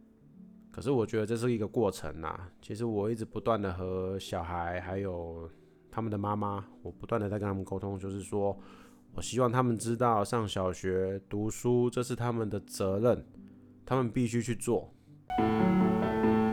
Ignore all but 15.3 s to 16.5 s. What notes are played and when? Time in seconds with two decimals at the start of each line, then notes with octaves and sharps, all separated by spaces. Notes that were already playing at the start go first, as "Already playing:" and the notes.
Already playing: F#5
15.38 A2
15.60 F#3
15.81 A2
16.02 A3
16.23 A2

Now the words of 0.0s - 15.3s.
可是我觉得这是一个过程呐。其实我一直不断的和小孩还有。他们的妈妈，我不断的在跟他们沟通，就是说我希望他们知道，上小学读书这是他们的责任，他们必须去做，